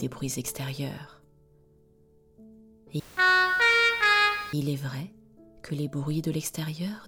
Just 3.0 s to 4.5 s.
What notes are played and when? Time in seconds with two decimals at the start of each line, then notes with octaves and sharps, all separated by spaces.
3.18 F#4
3.60 A#4
4.01 G#4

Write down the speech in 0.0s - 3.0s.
des bruits extérieurs. Et